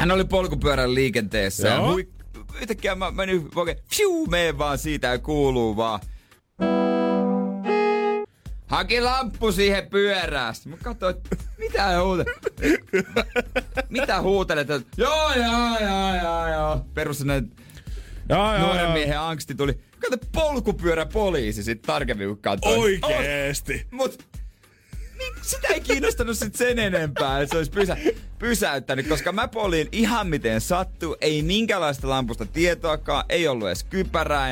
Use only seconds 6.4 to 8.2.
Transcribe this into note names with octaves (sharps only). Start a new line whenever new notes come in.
G3 B3 E4
A#3 G#4